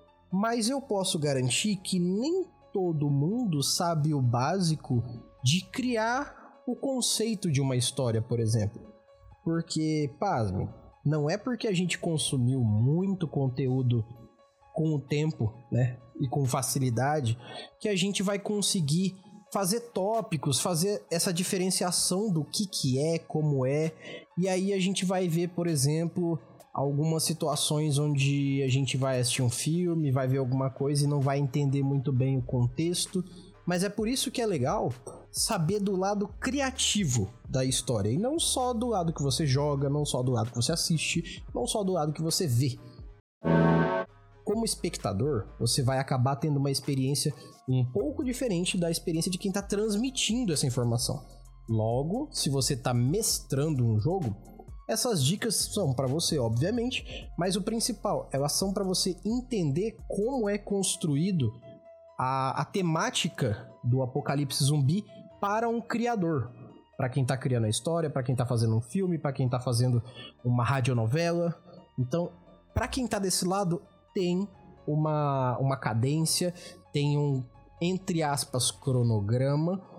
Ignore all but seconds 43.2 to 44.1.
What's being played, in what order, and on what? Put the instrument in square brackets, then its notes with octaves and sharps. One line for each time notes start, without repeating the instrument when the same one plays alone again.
[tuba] E2 [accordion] C3 F#3 A3 [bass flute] E3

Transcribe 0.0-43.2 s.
Mas eu posso garantir que nem todo mundo sabe o básico de criar o conceito de uma história, por exemplo. Porque, pasme, não é porque a gente consumiu muito conteúdo com o tempo, né, e com facilidade, que a gente vai conseguir fazer tópicos, fazer essa diferenciação do que que é, como é, e aí a gente vai ver, por exemplo, algumas situações onde a gente vai assistir um filme, vai ver alguma coisa e não vai entender muito bem o contexto, mas é por isso que é legal saber do lado criativo da história e não só do lado que você joga, não só do lado que você assiste, não só do lado que você vê